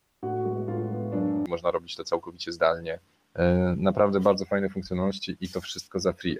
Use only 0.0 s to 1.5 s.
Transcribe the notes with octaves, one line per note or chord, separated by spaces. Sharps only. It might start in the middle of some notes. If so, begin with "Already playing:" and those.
A2 F#4
G#3 B3
A2 F4
G#3 B3
F#2 D4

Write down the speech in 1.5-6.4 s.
i można robić to całkowicie zdalnie. E, naprawdę bardzo fajne funkcjonalności i to wszystko za free.